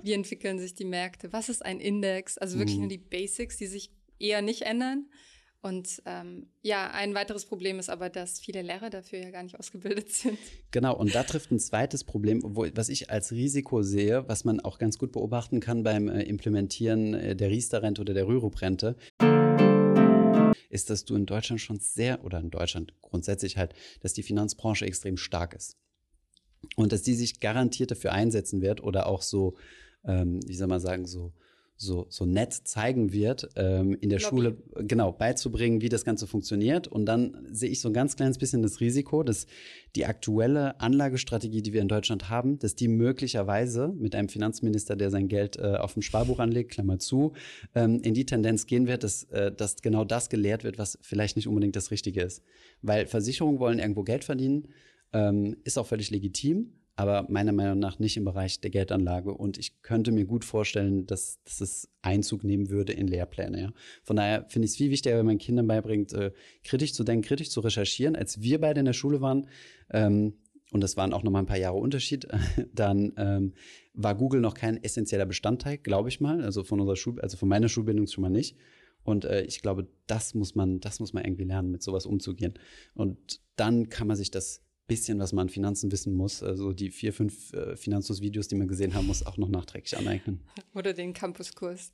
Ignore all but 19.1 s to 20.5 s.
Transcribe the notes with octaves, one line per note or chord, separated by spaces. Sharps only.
D3 F3 A#3 D4 A4
G3 D4 A4 C5
C3 F3 A3 C4
D#3 A3 D#4